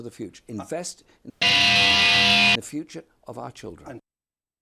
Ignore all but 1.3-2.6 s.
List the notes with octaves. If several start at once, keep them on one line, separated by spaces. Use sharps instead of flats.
B4 F5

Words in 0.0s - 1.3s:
the future. Invest in